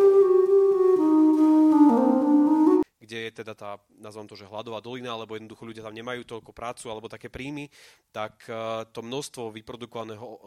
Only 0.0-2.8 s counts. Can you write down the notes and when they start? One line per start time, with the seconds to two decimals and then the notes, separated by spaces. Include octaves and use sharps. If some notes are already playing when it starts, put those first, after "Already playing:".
Already playing: G4
0.22 F#4
0.47 G4
0.72 F#4
0.97 D#4
1.35 D#4
1.72 D4
1.90 A#3
1.97 C4
2.22 D4
2.47 D#4
2.67 F#4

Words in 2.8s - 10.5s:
kde je teda tá, nazvám to, že hladová dolina, alebo jednoducho ľudia tam nemajú toľko prácu alebo také príjmy, tak to množstvo vyprodukovaného